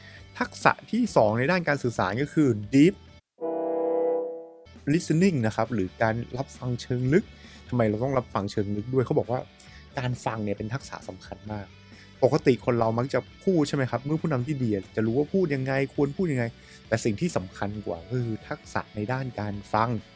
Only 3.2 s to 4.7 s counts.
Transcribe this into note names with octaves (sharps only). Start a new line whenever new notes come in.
G2 E3 A#3 E4 B4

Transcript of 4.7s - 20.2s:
listening นะครับหรือการรับฟังเชิงลึก ทำไมเราต้องรับฟังเชิงลึกด้วยเขาบอกว่าการฟังเนี่ยเป็นทักษะสำคัญมากปกติคนเรามักจะพูดใช่ไหมครับ เมื่อผู้นำที่ดีจะรู้ว่าพูดยังไงควรพูดยังไงแต่สิ่งที่สำคัญกว่าคือทักษะในด้านการฟัง